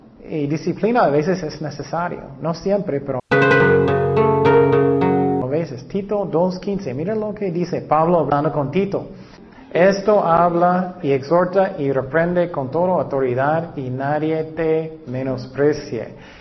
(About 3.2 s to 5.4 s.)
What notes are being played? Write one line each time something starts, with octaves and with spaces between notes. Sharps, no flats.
C#3 B4
C5
B4
F#2
C#3
A3
C#3 A#4
C#3
F#3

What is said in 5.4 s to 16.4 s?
a veces. Tito 2.15, miren lo que dice Pablo hablando con Tito. Esto habla y exhorta y reprende con toda autoridad y nadie te menosprecie.